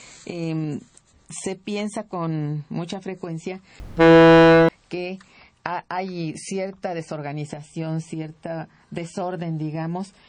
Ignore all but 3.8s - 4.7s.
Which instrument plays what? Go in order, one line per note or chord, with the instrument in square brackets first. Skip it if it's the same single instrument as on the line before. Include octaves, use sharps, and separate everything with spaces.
[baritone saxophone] E3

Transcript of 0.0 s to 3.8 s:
eh, se piensa con mucha frecuencia